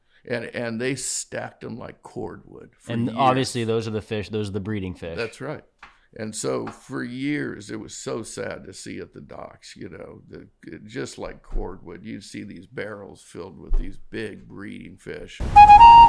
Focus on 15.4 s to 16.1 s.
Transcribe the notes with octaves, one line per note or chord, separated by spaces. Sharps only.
G#5
G#5
A#5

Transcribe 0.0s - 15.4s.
And and they stacked them like cordwood. And years. obviously those are the fish, those are the breeding fish. That's right. And so for years, it was so sad to see at the docks, you know, the, just like cordwood, you'd see these barrels filled with these big breeding fish.